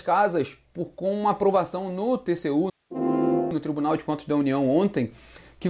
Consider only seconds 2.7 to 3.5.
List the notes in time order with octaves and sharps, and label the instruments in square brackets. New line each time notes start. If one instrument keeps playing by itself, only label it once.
[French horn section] D#2 E3 A3 C4 F4